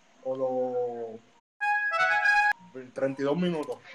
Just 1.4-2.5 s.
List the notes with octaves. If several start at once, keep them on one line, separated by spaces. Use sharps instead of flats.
G#5
E5
F#5
G#5
G#5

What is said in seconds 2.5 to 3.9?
los 32 minutos